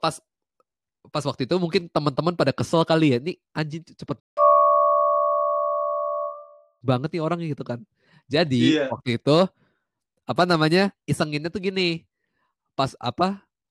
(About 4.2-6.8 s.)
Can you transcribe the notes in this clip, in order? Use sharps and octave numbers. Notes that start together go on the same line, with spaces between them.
D5 E5 C#6 D6